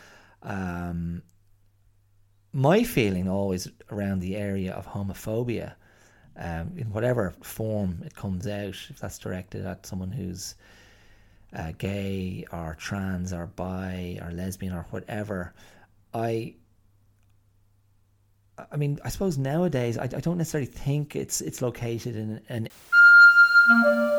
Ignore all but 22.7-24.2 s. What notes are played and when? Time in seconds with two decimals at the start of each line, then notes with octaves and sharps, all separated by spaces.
22.92 F6
23.68 A#3
23.84 D5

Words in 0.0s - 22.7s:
Um, my feeling always around the area of homophobia, um, in whatever form it comes out, if that's directed at someone who's uh, gay or trans or bi or lesbian or whatever, I. I mean, I suppose nowadays I, I don't necessarily think it's it's located in an